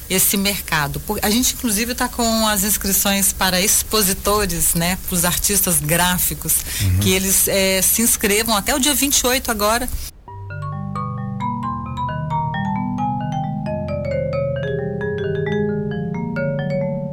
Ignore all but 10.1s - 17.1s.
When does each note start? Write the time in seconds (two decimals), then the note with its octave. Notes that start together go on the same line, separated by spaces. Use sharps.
10.28 G2
10.50 D3
10.62 C#6
10.72 G3
10.96 B2 C#6
11.18 G3
11.40 A#3 B5
11.63 E2 C6
11.86 C3
11.97 B5
12.09 D#3
12.30 A#2 A#5
12.54 G3
12.65 A5
12.76 B3
12.98 C3 G#5
13.20 D#3
13.32 G5
13.44 G#3
13.66 F2 D#5
13.88 C3 D5
14.05 C#5
14.11 D#3 C5
14.33 C3 C#5
14.56 E3
14.63 G#4
14.68 G4
14.79 G3
15.01 G2 G#4
15.18 G4
15.24 D#3
15.35 G#4
15.46 G#3
15.52 G#4
15.69 D3
15.91 F3
16.14 A#3
16.36 D3 C#5
16.59 F#3
16.70 C#5
16.81 A3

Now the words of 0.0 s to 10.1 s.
esse mercado. A gente, inclusive, está com as inscrições para expositores, né? Para os artistas gráficos, uhum. que eles é, se inscrevam até o dia 28 agora.